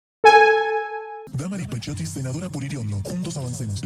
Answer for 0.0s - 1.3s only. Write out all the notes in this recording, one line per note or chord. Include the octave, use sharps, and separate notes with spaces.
A4 G#5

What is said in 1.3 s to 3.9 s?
Damaris Pachiotti, senadora por Iriondo. Juntos avancemos.